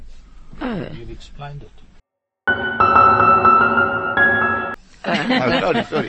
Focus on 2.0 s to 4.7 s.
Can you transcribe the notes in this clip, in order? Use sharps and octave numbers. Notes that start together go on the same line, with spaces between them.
F#6
E6
E6
E6
E6
F6
F6
G#6
E6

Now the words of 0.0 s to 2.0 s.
You've explained it.